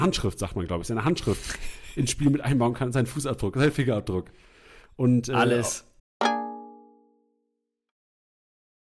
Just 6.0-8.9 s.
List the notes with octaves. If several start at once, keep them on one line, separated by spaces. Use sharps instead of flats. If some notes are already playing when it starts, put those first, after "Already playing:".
A#3 D4 G#4